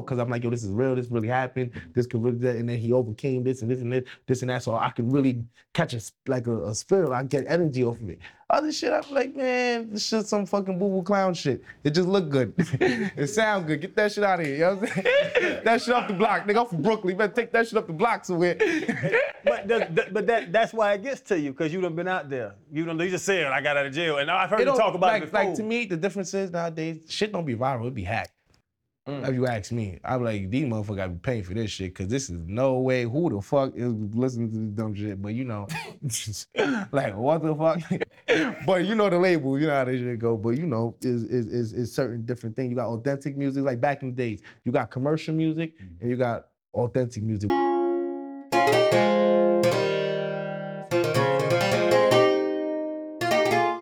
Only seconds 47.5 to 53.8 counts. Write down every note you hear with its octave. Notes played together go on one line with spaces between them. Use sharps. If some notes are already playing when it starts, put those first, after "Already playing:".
Already playing: C#4 F4
C#4 F4
G#4
D#4 G4
F3 G#3
F3
D#3 G3
F3
D#3
C#3 F3
D#3
F3
G3
F3 G#3
G#3 C4
D#4 G4
F4
D#4 G4
G4
F4 G#4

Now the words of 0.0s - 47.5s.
Cause I'm like, yo, this is real. This really happened. This could really, and then he overcame this and this and this, this and that. So I can really catch a like a, a spirit. I get energy off of it. Other shit, I'm like, man, this shit's some fucking boo boo clown shit. It just look good. it sound good. Get that shit out of here. You know what I'm saying? that shit off the block. Nigga, I'm from Brooklyn. You better take that shit up the block somewhere. But the, but that that's why it gets to you because you done been out there. You done you just said I got out of jail, and I've heard It you talk about like, it before. Like to me, the difference is nowadays, shit don't be viral, it be hacked. Mm. If you ask me, I'm like, these motherfuckers gotta be paying for this shit, cause this is no way who the fuck is listening to this dumb shit. But you know, like what the fuck? but you know the label, you know how this shit go. But you know, is is is, is certain different things. You got authentic music, like back in the days, you got commercial music mm-hmm. and you got authentic music.